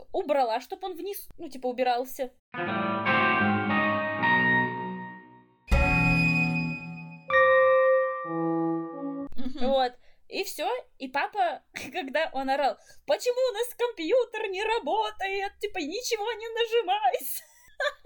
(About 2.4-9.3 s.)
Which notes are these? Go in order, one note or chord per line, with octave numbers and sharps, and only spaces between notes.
F3 B3
A2 G3
A2 C4 F#4 G4 C5 C#5
G#2
C#4 D#4 D#5
B1 A#5
B2 E3 C#4 D#7
C5 D6 A#6
E3
C#4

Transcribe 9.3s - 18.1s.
Uh-huh. Вот. И все. И папа, когда он орал, почему у нас компьютер не работает, типа, ничего не нажимается.